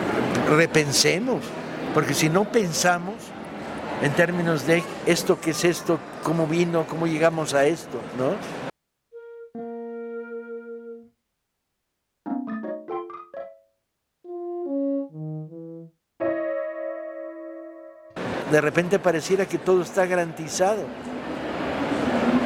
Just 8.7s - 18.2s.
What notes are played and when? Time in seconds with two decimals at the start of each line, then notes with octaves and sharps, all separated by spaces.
9.13 A#4
9.55 A#3 A#4
12.26 A#3 B3 C#4 D#4
12.47 A3 D#6 A6
12.63 D#4 F#4 C#5 D#5
12.88 F4 A4 G5 C6
13.10 D6 D#6
13.34 C#5 E5
14.25 F4
14.66 C#4
15.11 D#3
15.49 E3
16.20 E4 C#5 D#5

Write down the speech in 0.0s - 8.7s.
repensemos porque si no pensamos en términos de esto, qué es esto, cómo vino, cómo llegamos a esto, ¿no?